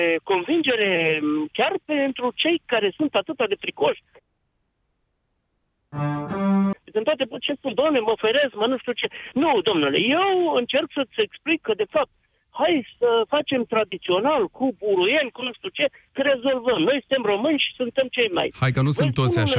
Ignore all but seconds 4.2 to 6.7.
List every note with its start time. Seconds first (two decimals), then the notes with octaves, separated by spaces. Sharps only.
5.94 D3
6.28 G3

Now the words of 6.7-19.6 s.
În toate ce spun, doamne, mă ferez, mă nu știu ce. Nu, domnule, eu încerc să-ți explic că, de fapt, hai să facem tradițional, cu buruieni, cu nu știu ce, că rezolvăm. Noi suntem români și suntem cei mai. Hai că nu sunt Vă toți spun așa.